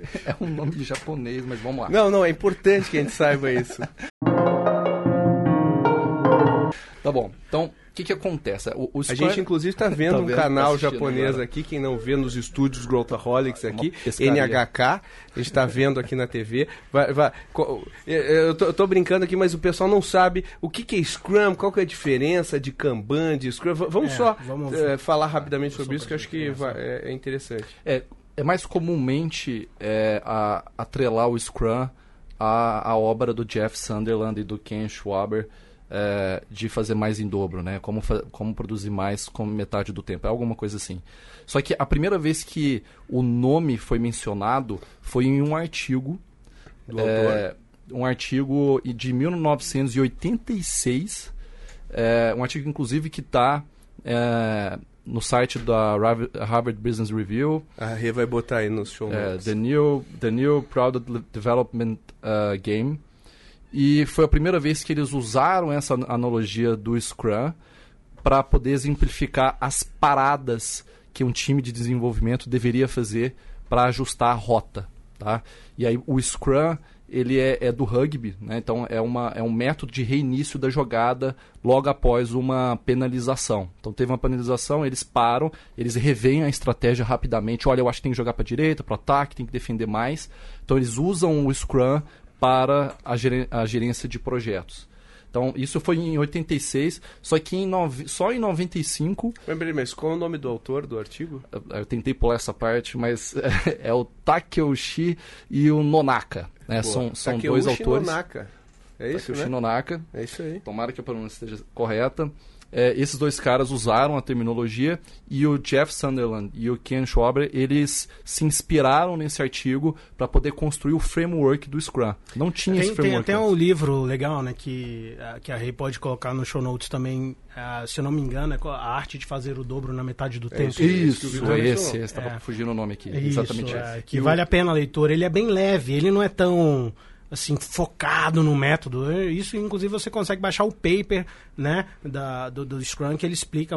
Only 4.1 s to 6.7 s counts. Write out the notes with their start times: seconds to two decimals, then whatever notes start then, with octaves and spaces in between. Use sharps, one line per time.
4.22 D#3
4.26 F3 C#5
4.38 C5
4.46 C#5
4.66 D#5
4.86 C#5
5.06 F3
5.25 F3
5.46 D#3
5.65 C#3
5.85 A#4
6.05 D#3
6.19 C#3
6.25 D#3 C5
6.32 A#4
6.39 A4
6.45 D#3 A#4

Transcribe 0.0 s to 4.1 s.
é um nome de japonês, mas vamos lá. Não, não, é importante que a gente saiba isso.